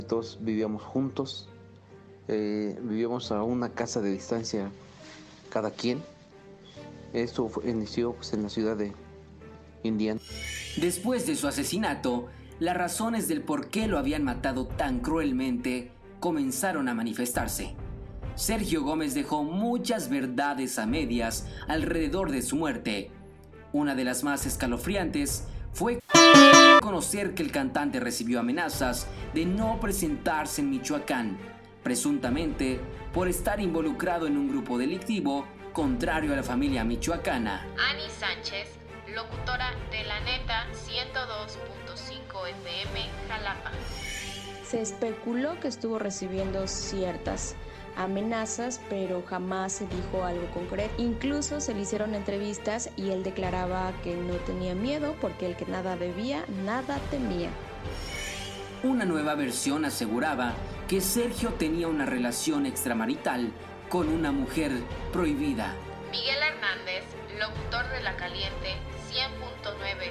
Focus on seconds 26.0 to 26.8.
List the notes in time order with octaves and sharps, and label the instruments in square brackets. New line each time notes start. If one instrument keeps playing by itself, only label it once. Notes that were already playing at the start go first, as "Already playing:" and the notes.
[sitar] E4 [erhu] D5
[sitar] C#4
E4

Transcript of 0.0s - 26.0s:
todos vivíamos juntos. Eh, vivíamos a una casa de distancia cada quien. Esto inició pues, en la ciudad de Indiana. Después de su asesinato, las razones del por qué lo habían matado tan cruelmente comenzaron a manifestarse. Sergio Gómez dejó muchas verdades a medias alrededor de su muerte. Una de las más escalofriantes fue